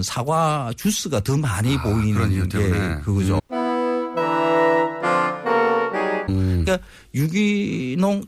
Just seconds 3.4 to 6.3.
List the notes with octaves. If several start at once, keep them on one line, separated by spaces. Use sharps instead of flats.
B3 E4
D3 E3 B4 E5 A#5
D3 F3 C4 D4 F4
C#3 A#3 B3 F#4 A4 A#4
F#3 G3 D#4 G4 G#4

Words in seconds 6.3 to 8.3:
음. 그러니까 유기농